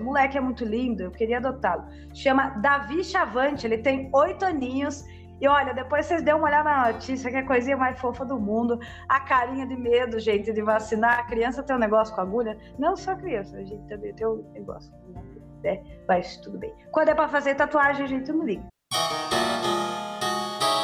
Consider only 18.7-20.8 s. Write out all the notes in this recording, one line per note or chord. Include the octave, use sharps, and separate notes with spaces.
E3 D#5 F#5 G5 C#6
D#3
A#2 F3 G3 E4 F#4
F3 G#3
G#3 F#4
D#4 E4 G4 G#4 C#5 C#6